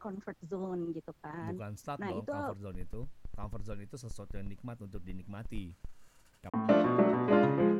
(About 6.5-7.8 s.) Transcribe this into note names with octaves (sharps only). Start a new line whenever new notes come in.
A2
F3 A3 D4 F4
B2
F#3 A3 D4
B2
G#3 D4 F4
C#3
F3 G#3